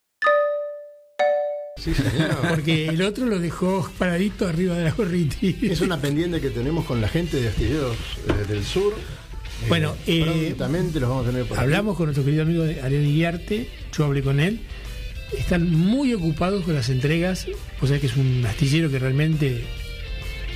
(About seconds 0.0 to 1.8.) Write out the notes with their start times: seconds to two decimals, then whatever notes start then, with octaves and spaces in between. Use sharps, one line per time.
0.22 D5 D#6 A6
1.19 D5 F#5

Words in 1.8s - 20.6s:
sí. Porque el otro lo dejó paradito arriba de la gorrita. Es una pendiente que tenemos con la gente de Astilleros eh, del Sur. Eh, Bueno, eh, los vamos a tener por aquí. Hablamos con nuestro querido amigo Ariel Iguiarte, yo hablé con él. Están muy ocupados con las entregas. O sea que es un astillero que realmente